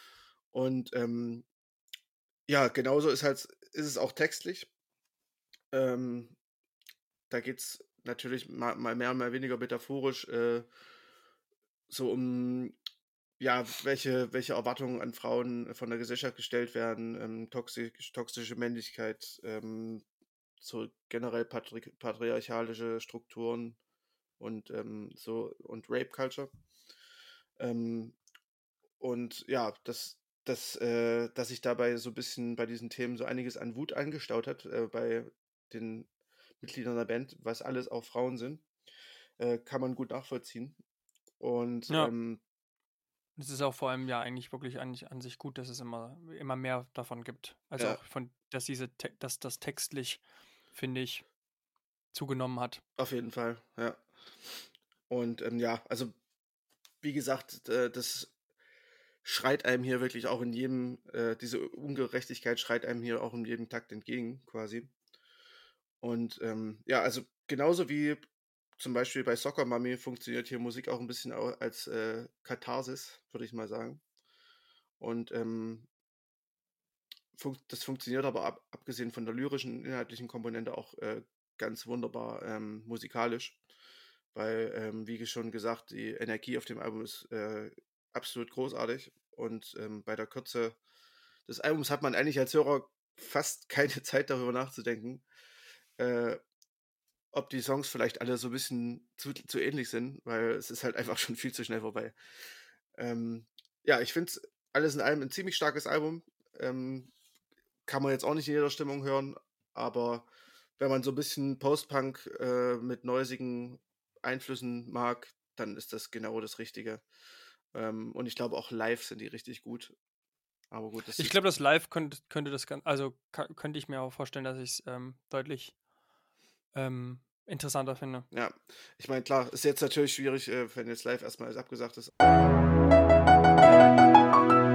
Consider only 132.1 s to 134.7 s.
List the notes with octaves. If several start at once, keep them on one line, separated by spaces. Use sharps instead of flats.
E2 C#3 E3 F#5
E5
E5
F#5
F#5
F#5
B2 B3 E4 E5
E5
F#5
F#5
G#5
C#6
E6